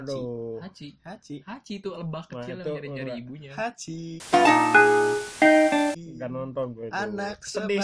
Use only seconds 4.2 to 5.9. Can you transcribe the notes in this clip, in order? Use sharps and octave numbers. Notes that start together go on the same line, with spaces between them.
G2 B3 F4
A#2 D#4 A5
G#4 F#6
D#4 G5 C7
D4